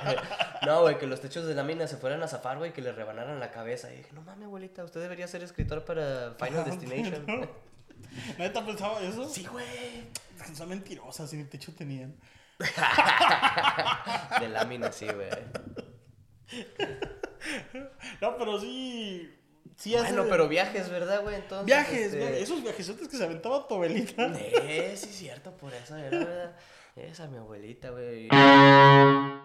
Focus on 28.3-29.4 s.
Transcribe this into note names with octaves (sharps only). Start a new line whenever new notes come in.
C#3 C#4